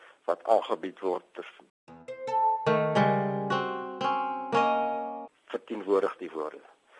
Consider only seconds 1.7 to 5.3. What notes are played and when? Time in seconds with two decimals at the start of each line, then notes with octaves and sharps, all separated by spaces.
1.88 E2
2.08 C5
2.27 A4
2.66 D#3 A3
2.95 C#3 G3 G#3
3.50 C4 F#4
4.01 C4 C#4
4.52 A#3 C#4 D#5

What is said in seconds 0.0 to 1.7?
wat aangebied word